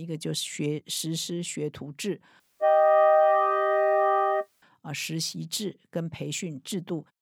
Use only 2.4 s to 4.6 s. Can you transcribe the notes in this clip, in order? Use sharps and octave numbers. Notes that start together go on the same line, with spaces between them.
G4 D#5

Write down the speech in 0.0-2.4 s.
一个就是学实施学徒制